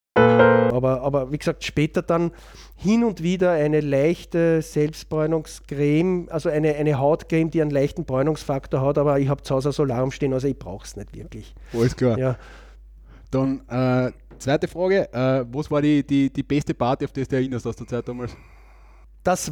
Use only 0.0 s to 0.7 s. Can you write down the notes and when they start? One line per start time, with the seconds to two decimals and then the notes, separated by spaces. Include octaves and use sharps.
0.16 A#2 A4 B4
0.39 A#4 C5